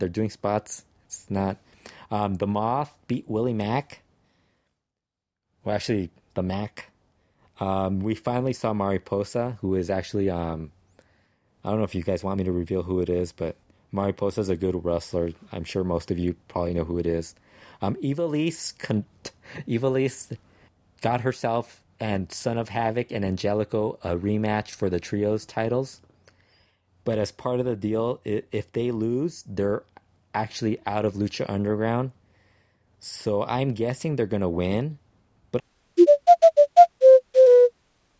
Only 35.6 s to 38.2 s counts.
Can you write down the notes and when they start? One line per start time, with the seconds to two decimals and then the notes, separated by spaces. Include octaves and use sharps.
35.98 F4
36.07 D5
36.28 F5
36.42 E5
36.57 D5
36.77 F5
37.02 C5
37.36 C5
37.47 B4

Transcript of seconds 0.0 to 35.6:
They're doing spots. It's not. Um, the Moth beat Willie Mack. Well, actually, the Mac. Um, we finally saw Mariposa, who is actually um, I don't know if you guys want me to reveal who it is, but Mariposa is a good wrestler. I'm sure most of you probably know who it is. Um, Ivelisse, con- Ivelisse got herself and Son of Havoc and Angelico a rematch for the trios titles. But as part of the deal, if they lose, they're actually out of Lucha Underground. So I'm guessing they're going to win. But